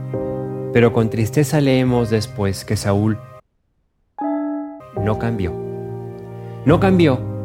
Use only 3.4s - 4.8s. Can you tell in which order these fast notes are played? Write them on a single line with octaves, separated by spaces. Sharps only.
G#5 D4 E5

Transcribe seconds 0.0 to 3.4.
Pero con tristeza leemos después que Saúl